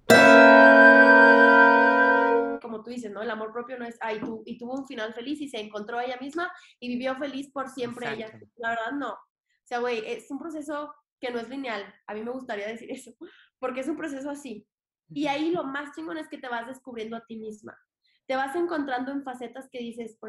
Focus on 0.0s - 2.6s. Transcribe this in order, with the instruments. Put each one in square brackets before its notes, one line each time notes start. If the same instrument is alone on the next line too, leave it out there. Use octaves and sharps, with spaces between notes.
[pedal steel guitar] A#3 C#4 [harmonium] A#4 B4 [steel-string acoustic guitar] E5 [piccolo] G6